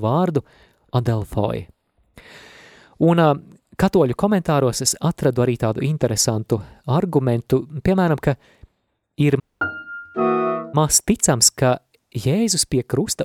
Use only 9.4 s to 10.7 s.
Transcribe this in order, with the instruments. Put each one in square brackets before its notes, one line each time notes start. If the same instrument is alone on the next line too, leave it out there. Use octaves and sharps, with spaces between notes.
[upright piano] F6
[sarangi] E3 [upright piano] A#3 [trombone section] F#4 [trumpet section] E5 C#6 D#6